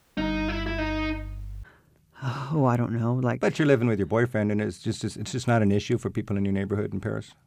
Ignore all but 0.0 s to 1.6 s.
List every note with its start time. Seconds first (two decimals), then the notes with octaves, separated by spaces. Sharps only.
0.17 G1 G2 D#4
0.48 E4
0.66 E4
0.78 D#4